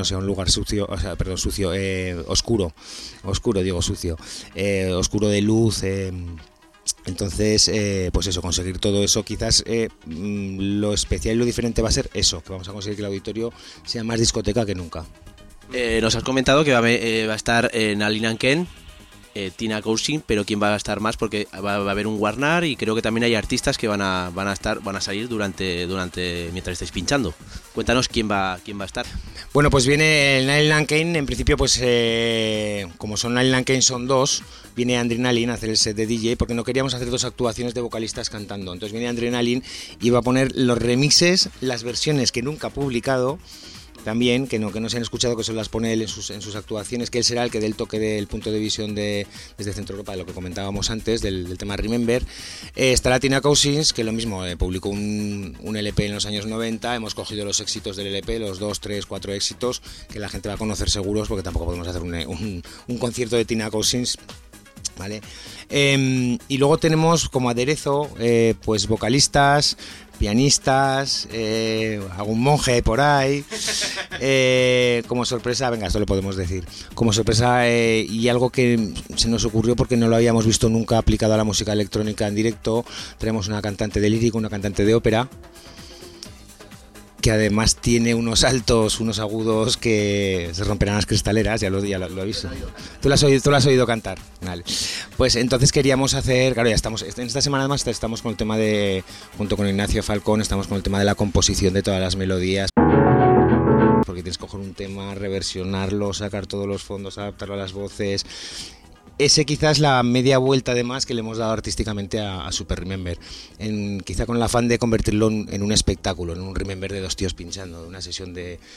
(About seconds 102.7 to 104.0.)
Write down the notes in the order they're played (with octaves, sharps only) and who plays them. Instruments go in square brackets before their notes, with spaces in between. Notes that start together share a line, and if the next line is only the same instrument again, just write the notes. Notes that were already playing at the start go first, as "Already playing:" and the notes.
[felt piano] E2 [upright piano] D#3
[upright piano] C#3 [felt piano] A3
[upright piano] B2 [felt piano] F#4
[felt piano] F#4
E2
E2
[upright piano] C#3 [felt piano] A3
[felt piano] A3